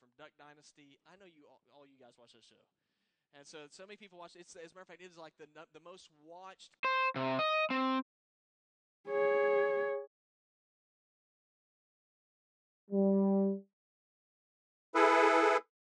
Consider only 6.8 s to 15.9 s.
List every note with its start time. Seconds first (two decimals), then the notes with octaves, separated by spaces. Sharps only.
6.85 C5
7.16 C3
7.39 D#5
7.70 C4
9.09 G#4 C#5
12.90 G3
14.95 E4 G#4 A4 B4